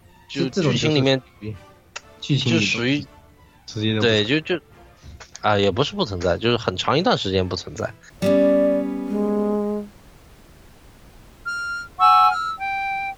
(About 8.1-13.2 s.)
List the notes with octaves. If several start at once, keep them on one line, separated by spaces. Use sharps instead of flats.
G3 B3 C#4 D5
G#3
F6
F#5 G#5 C#6 E6
E6 F6
G5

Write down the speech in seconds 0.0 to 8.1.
就剧情里面剧情就属于对，就就啊，也不是不存在，就是很长一段时间不存在。